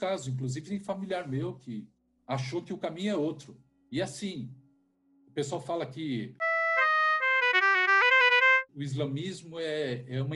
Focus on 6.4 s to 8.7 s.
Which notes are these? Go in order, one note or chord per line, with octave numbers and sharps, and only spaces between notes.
E5
C5
D#5
C5
B4
F#4
G4
F#4
G4
B4
C5
B4
B4
C5